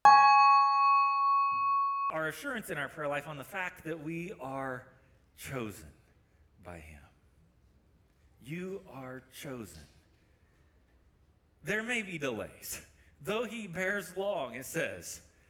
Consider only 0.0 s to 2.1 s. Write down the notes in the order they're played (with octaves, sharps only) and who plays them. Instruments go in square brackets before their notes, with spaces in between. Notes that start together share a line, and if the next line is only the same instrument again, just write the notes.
[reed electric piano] G#5 [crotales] C#6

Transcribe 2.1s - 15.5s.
our assurance in our prayer life, on the fact that we are chosen by Him. You are chosen. There may be delays. Though he bears long, it says,